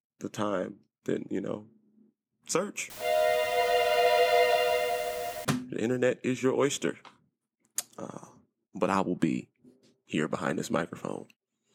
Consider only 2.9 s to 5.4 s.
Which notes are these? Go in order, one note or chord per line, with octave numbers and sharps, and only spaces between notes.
B4 D#5 F5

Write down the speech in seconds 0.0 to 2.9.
the time, then, you know, search.